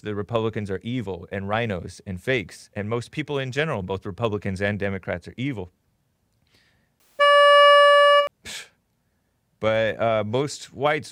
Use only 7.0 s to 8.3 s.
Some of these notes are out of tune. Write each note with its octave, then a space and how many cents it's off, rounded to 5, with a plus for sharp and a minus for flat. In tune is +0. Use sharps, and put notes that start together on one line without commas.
D5 -30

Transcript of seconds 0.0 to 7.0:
of the Republicans are evil and RINOs and fakes. And most people in general, both Republicans and Democrats, are evil.